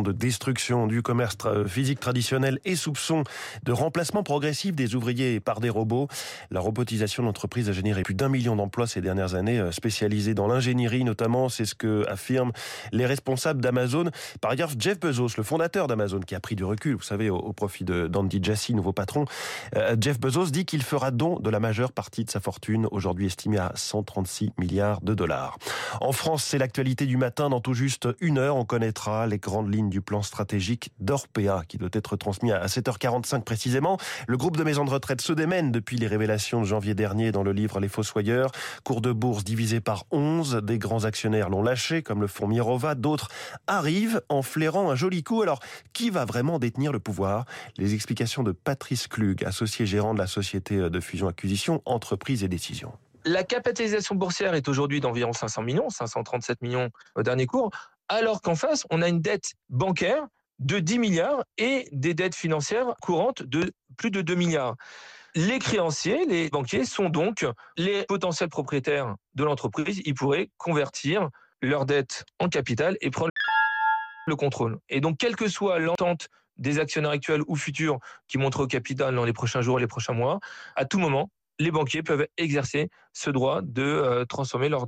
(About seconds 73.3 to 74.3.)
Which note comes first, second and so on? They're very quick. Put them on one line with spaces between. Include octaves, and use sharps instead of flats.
A6 G#6 F6 A5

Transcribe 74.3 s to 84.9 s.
le contrôle. Et donc, quelle que soit l'entente des actionnaires actuels ou futurs qui montrent au capital dans les prochains jours les prochains mois, à tout moment, les banquiers peuvent exercer ce droit de euh, transformer leur